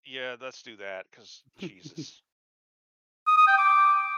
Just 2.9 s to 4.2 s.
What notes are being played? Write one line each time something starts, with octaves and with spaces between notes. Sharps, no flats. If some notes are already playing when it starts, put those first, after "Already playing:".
D#6
D#6
G5
D6